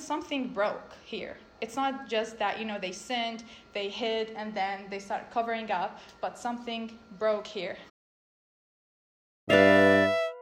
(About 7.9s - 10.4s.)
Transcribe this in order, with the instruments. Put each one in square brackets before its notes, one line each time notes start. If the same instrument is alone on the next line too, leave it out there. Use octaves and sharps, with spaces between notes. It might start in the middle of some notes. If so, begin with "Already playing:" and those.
[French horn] G2 [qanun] B4 F5 [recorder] D5 [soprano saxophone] E5